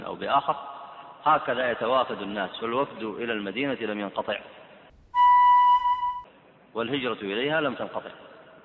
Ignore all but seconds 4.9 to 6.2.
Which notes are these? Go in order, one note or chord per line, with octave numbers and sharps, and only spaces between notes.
B5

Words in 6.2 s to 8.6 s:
والهجرة إليها لم تنقطع.